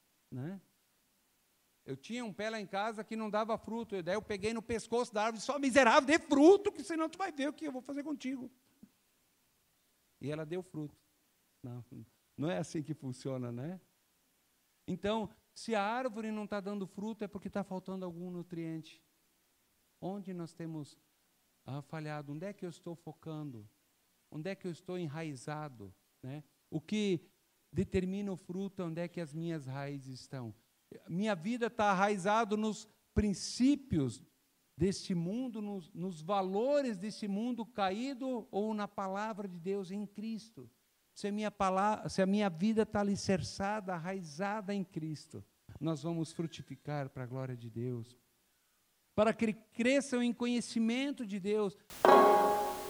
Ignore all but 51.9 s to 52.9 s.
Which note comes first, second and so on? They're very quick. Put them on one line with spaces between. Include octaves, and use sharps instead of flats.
F#3 C#4 G#3